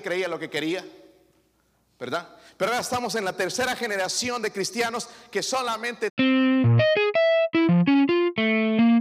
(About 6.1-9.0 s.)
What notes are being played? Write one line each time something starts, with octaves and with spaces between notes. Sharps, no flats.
C4
A#2
D#5
G#4
E5
E4
F3
C#4
F4
A3
A#3